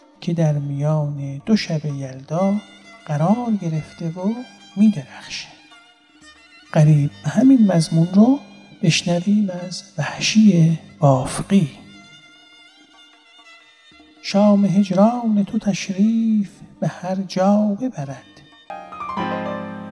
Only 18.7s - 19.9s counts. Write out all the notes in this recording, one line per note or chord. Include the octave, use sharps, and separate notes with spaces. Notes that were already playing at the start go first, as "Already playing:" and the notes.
Already playing: D#5 F5 G5 G#5
D#6
D6
C6
G#2 F3 C4 G5 B5
C5 D#5
D5